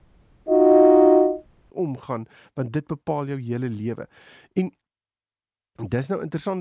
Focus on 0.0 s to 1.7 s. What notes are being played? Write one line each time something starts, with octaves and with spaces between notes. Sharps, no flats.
D#4 F4 F#4 D#5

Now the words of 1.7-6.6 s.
omgaan want dit bepaal jou hele lewe. En dis nou interessant